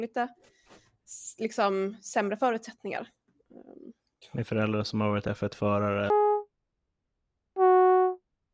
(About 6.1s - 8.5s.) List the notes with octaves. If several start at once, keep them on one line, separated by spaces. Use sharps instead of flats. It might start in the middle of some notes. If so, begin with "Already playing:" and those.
Already playing: G#4
F#4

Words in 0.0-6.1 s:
lite liksom, sämre förutsättningar. Med föräldrar som har varit F1-förare